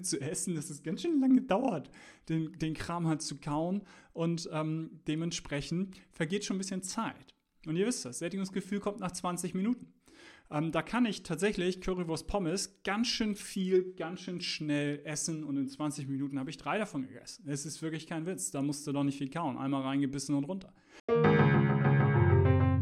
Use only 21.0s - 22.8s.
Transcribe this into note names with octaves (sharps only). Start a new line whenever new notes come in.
A#3
D#3
C#2 C#3
C#2
C#2
C#2
C#3
C#2
A#2
C#2 A2
F#2 F3
C3
C4
C4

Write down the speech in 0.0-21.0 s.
zu essen, dass es ganz schön lange dauert, den, den Kram halt zu kauen und ähm, dementsprechend vergeht schon ein bisschen Zeit. Und ihr wisst das, Sättigungsgefühl kommt nach 20 Minuten. Ähm, da kann ich tatsächlich Currywurst Pommes ganz schön viel, ganz schön schnell essen und in 20 Minuten habe ich drei davon gegessen. Es ist wirklich kein Witz. Da musst du doch nicht viel kauen. Einmal reingebissen und runter.